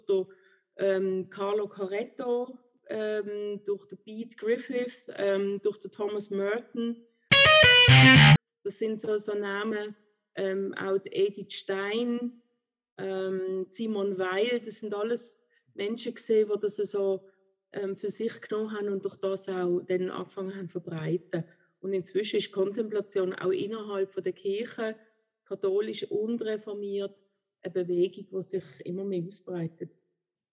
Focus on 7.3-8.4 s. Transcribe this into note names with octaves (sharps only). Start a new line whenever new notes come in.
C#5
D#5
B4
C3
C4
D2